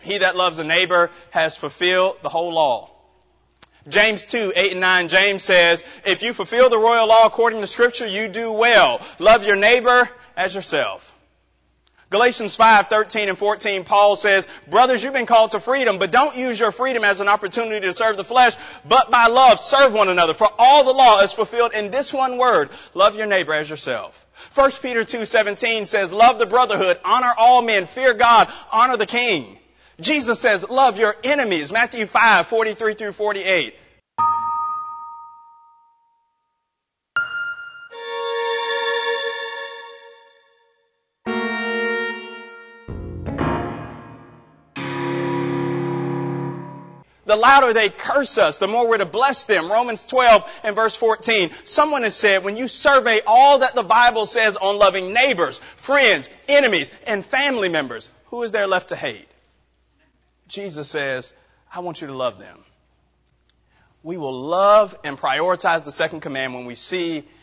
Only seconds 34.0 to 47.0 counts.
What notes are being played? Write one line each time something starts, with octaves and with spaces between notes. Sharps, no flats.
A#5 D#6
F6
A#4 C#5 A#5 A6
A3 A#3 F#4 A#4
F1 A#1
D2 G#3 C#4
G#1 A#2
C#3 F3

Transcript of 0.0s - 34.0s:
He that loves a neighbor has fulfilled the whole law. James 2, 8 and 9, James says, If you fulfill the royal law according to scripture, you do well. Love your neighbor as yourself. Galatians 5, 13 and 14, Paul says, Brothers, you've been called to freedom, but don't use your freedom as an opportunity to serve the flesh, but by love serve one another. For all the law is fulfilled in this one word, love your neighbor as yourself. 1 Peter 2, 17 says, Love the brotherhood, honor all men, fear God, honor the king. Jesus says, love your enemies, Matthew 5, 43 through 48